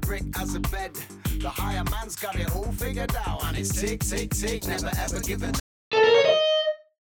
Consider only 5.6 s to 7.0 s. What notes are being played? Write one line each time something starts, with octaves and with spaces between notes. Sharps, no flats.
A4
A#4
C#5
D#5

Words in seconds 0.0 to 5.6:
brick as a bed. The higher man's got it all figured out, and it's take, take, take, never ever give it